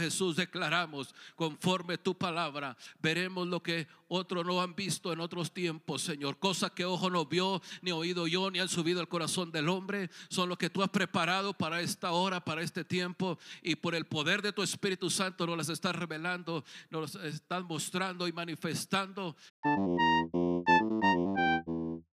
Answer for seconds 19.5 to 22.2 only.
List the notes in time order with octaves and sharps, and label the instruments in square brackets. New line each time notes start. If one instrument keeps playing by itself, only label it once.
[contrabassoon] D3 [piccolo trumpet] A5
[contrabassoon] G2
F2
[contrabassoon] E2 [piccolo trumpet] A#5
[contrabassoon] F2
[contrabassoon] F2 [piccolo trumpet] A5
[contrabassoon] A2
A2
[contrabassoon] G2 [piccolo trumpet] A#5
[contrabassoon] F2
G2
[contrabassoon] F2 [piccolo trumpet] G5
[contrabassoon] E2
E2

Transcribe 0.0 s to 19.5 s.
Jesús declaramos, conforme tu palabra, veremos lo que otros no han visto en otros tiempos, Señor. Cosas que ojo no vio, ni oído yo, ni han subido al corazón del hombre, son lo que tú has preparado para esta hora, para este tiempo, y por el poder de tu Espíritu Santo nos las estás revelando, nos las estás mostrando y manifestando,